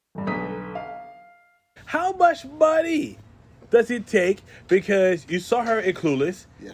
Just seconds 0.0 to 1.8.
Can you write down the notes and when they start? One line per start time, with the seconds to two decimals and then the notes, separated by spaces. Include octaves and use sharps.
0.15 G1 G2
0.27 B1 D3 B3 A#5 D#6 B6
0.75 F5